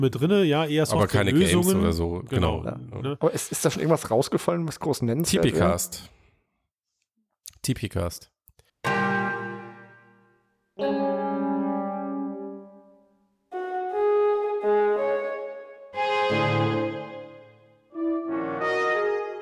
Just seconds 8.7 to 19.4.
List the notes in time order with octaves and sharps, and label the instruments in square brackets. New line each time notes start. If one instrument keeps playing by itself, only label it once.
[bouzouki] A#2 G3
[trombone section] G3 [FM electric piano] G#3 C#4 G#5
[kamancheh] F#4
G#4
G#3
C#5
[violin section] G#4 [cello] C5
[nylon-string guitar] A2 D3
[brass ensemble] E4 D5
A#1 D#2 A#2 C#4 D4 F#4
F#4 A#4 D#5
G#4